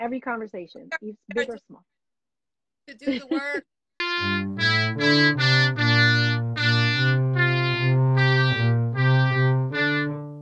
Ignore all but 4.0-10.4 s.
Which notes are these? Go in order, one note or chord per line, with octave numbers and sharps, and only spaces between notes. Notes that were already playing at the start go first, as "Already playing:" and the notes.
Already playing: F4
G2
A2 E4
D3 E4
C3 D4
A#2 D4
A#2 D4
C3
F4
C3
G4
A#2
C3 G4
C3
D3 D4